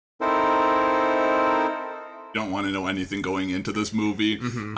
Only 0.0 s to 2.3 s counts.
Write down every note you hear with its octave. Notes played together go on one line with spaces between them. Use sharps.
C4 D#4 E4 A4 A#4 C5